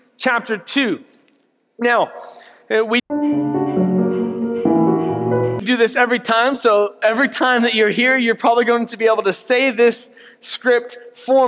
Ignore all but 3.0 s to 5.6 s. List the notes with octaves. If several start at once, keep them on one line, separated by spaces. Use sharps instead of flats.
D4
C#3
F#4
F#3
A#3
A#3
A#4
E3
F#4
A#2
B4